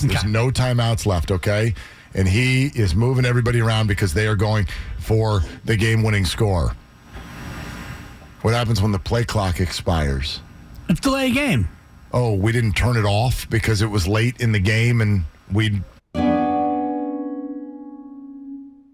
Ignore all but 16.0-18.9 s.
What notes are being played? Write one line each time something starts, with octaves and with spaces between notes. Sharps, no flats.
B3 C#4 D4 D5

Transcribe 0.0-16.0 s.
There's no timeouts left, okay? And he is moving everybody around because they are going for the game winning score. What happens when the play clock expires? Let's delay a game. Oh, we didn't turn it off because it was late in the game and we